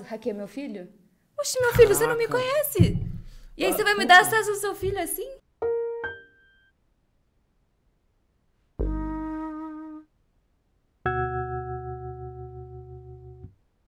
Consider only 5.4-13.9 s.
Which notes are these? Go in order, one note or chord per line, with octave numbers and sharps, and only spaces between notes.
A#4
G6
G1 D#4
D2 B2 F#4 F#5 E6 G#6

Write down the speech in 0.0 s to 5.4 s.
Hackeia meu filho? Oxe, meu filho, você não me conhece. E aí você vai me dar acesso ao seu filho assim?